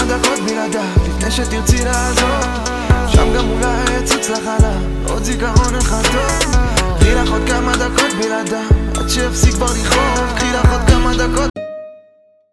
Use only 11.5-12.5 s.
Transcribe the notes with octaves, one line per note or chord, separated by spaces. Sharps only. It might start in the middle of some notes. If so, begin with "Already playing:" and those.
D#5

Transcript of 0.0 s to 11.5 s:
דקות בלעדיו לפני שתרצי לעזוב שם גם אולי יצוץ לך עליו עוד זיכרון אחד טוב. קחי לך עוד כמה דקות בלעדיו עד שיפסיק כבר לכאוב. קחי לך עוד כמה דקות